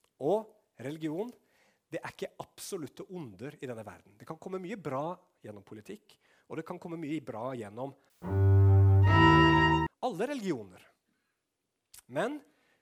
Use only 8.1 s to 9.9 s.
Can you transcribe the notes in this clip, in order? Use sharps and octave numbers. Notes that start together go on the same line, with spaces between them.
G2
D#2 E4 A#5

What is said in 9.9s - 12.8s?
alle religioner. Men